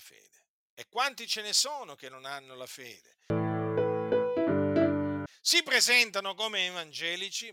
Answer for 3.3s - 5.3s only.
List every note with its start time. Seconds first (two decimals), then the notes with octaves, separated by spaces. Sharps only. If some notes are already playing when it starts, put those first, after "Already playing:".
Already playing: A2 E3 D5
3.77 B4
4.12 B4
4.37 E4
4.47 G2 D3 D4
4.76 E4
4.81 D4